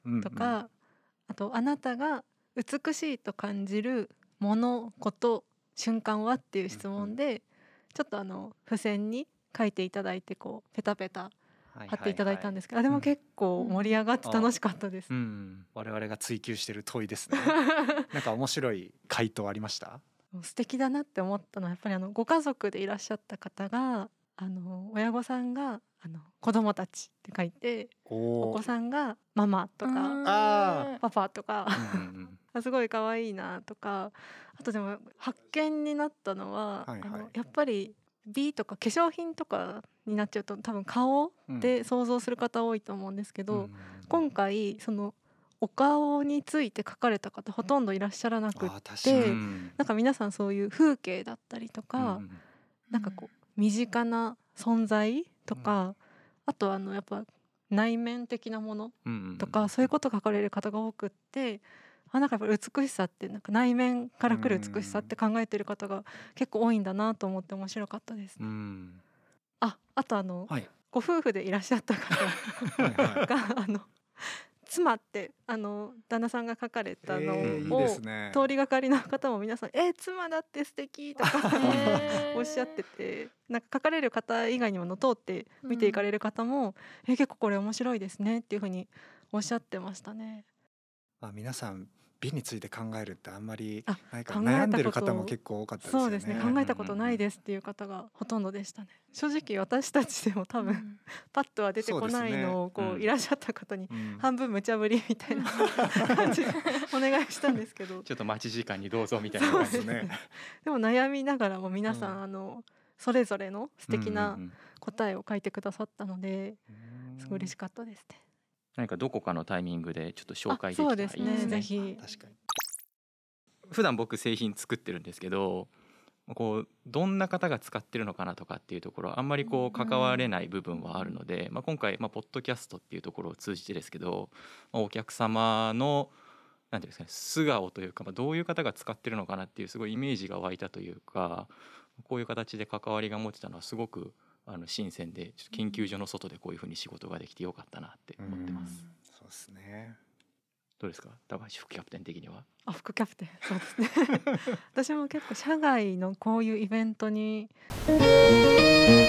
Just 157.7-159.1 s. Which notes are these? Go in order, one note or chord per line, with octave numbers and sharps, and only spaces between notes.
D#4
C#3 C#4 A#4
G#3
A#2 A#3
C#3 C#4
D#3 D#4 D#5
A#2 A#3